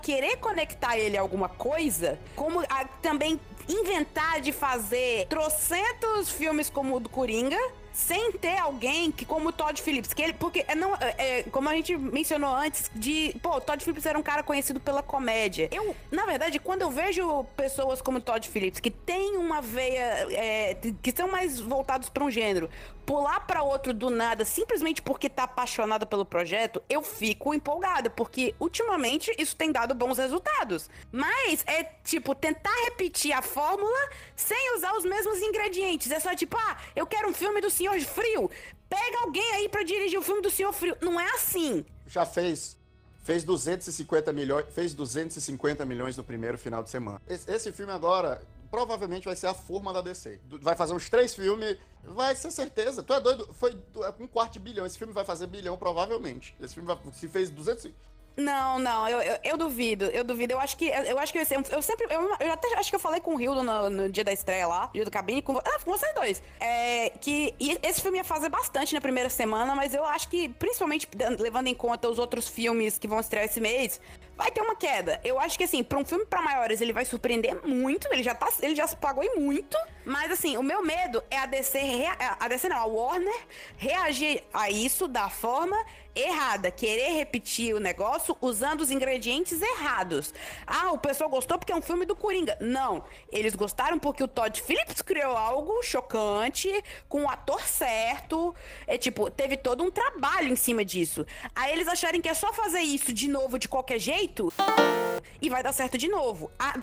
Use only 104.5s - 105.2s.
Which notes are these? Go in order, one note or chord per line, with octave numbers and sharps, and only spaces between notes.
G4
A4
F3 A3 D4 A#4